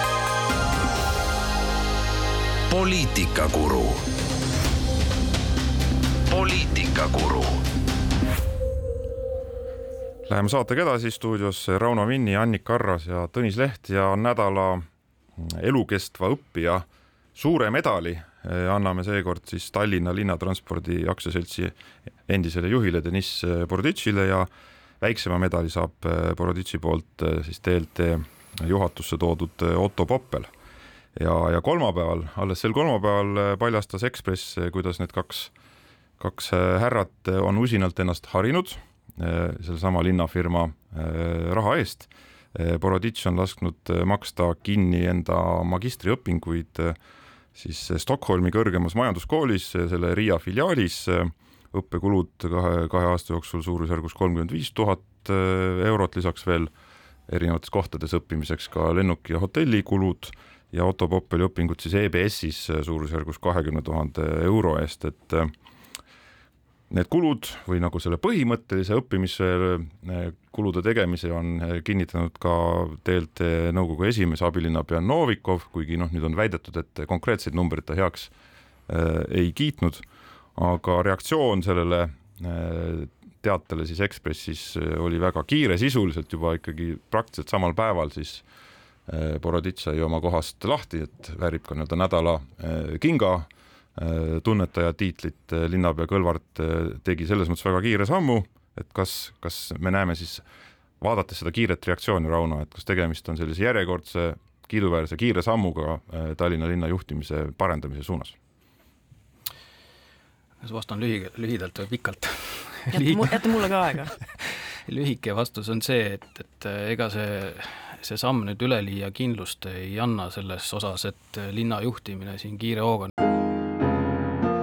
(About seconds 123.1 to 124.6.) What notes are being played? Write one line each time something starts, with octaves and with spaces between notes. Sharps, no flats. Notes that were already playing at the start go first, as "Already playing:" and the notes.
F2 D#3 G#3 F5
F1 F2 C#3 G#3
F3 A#3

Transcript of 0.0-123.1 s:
poliitikakuru poliitikakuru Läheme saatega edasi, stuudios Rauno Vinni, Annika Arras ja Tõnis Leht ja nädala elukestva õppija suure medali. Anname seekord siis Tallinna Linnatranspordi aktsiaseltsi endisele juhile Deniss Boroditšile ja väiksema medali saab Boroditši poolt siis TLT juhatusse toodud Otto Poppel. ja, ja kolmapäeval, alles sel kolmapäeval paljastas Ekspress, kuidas need kaks, kaks härrat on usinalt ennast harinud sellesama linnafirma äh, raha eest. Äh, Boroditš on lasknud maksta kinni enda magistriõpinguid siis Stockholmi kõrgemas majanduskoolis, selle Riia filiaalis, õppekulud kahe, kahe aasta jooksul suurusjärgus kolmkümmend viis tuhat eurot, lisaks veel erinevates kohtades õppimiseks ka lennuki ja hotellikulud ja Otto Poppeli õpingud siis EBS-is suurusjärgus kahekümne tuhande euro eest, et need kulud või nagu selle põhimõttelise õppimise eh, kulude tegemise on eh, kinnitanud ka TLT nõukogu esimees, abilinnapea Novikov, kuigi noh, nüüd on väidetud, et konkreetseid numbreid ta heaks äh, ei kiitnud, aga reaktsioon sellele äh, teatele siis Ekspressis oli väga kiire, sisuliselt juba ikkagi praktiliselt samal päeval siis äh, Boroditš sai oma kohast lahti, et väärib ka nii-öelda nädala kinga Äh, tunnetaja tiitlit äh, linnapea Kõlvart äh, tegi selles mõttes väga kiire sammu, et kas, kas me näeme siis, vaadates seda kiiret reaktsiooni, Rauno, et kas tegemist on sellise järjekordse kiiduväärse kiire sammuga Tallinna linna juhtimise parendamise suunas? kas vastan lühi-, lühidalt või pikalt? jäta mulle ka aega lühike vastus on see, et, et ega see see samm nüüd üleliia kindlust ei anna selles osas, et linna juhtimine siin kiire hooga